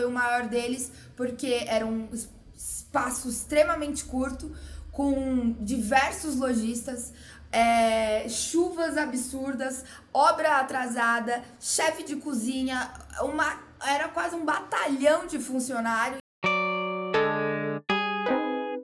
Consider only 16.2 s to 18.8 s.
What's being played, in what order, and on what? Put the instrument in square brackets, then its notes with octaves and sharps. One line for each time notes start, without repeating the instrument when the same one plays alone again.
[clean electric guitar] F#3 D5
[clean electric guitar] D3 G#3 [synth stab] A4
[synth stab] G3 [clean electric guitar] G#4
[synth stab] C4 D#4 B4